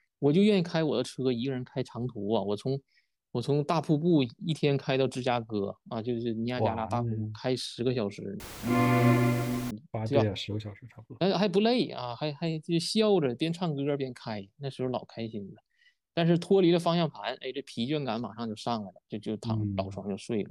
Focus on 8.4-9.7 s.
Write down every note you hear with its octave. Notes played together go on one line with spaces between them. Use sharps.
B2 B3 D4 F4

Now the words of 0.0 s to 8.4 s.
我就愿意开我的车，一个人开长途啊。我从我从大瀑布一天开到芝加哥啊，就是尼亚加拉大瀑布，开十个小时，